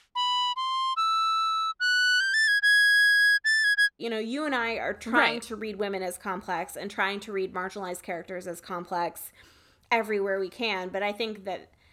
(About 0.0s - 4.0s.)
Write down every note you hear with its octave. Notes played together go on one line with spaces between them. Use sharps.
B5
C6
E6
F#6
G6
A6
G#6
G#6
A6
G#6
G#6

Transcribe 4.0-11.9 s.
You know, you and I are trying right. to read women as complex and trying to read marginalized characters as complex everywhere we can, but I think that